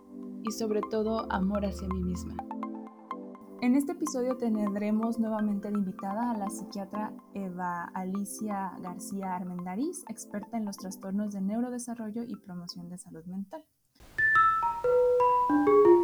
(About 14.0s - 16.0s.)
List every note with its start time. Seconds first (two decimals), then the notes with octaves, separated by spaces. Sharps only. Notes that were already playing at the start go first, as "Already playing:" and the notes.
14.18 A6
14.35 E6
14.63 A#5
14.84 B4
15.20 B5
15.50 D4
15.67 G#4
15.85 F4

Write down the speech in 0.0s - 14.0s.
y sobre todo amor hacia mí misma. En este episodio tendremos nuevamente de invitada a la psiquiatra Eva Alicia García Armendariz, experta en los trastornos de neurodesarrollo y promoción de salud mental.